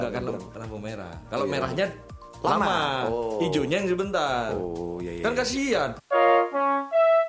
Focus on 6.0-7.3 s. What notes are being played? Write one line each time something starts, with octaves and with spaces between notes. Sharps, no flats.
F4 A#4 C#5 D#5 F5
C#4
E5